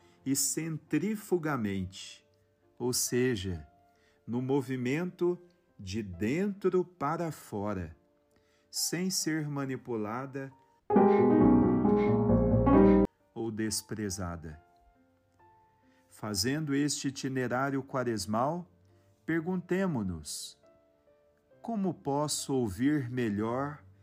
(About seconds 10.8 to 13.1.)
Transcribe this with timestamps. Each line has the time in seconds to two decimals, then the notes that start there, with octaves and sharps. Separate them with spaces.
10.90 G#4
10.96 G#3 G4 A#4
11.18 B2
11.30 D#4
11.40 B1 C#4
11.62 B1
11.85 G#3
12.06 A#2
12.29 A#1
12.51 A#1
12.66 C#4
12.73 G3 D#4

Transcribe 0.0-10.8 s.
e centrifugamente, ou seja, no movimento de dentro para fora, sem ser manipulada